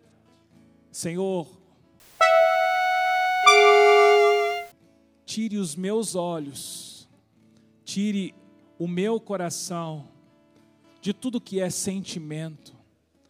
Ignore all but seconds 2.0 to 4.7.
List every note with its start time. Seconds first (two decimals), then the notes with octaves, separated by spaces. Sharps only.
2.21 E5 F#5
3.46 G#4 F5 D6